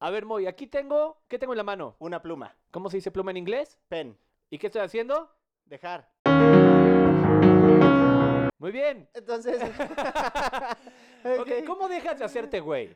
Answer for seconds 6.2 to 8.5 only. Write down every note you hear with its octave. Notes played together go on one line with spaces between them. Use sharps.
D#2 C#4
A#3
D#3
F#3
D#2
D#3
G#1
G#2 D#3
G#1 F#3
G#2 D#3
A#3
C#2 C#4
B2
C#2